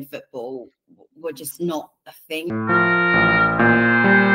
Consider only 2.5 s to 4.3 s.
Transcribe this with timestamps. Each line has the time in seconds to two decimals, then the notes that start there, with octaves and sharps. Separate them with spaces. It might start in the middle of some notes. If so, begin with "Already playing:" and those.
Already playing: A2
2.69 F3 A#4
3.14 A1
3.59 A#2 C5
4.04 G3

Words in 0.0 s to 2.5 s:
football were just not a thing.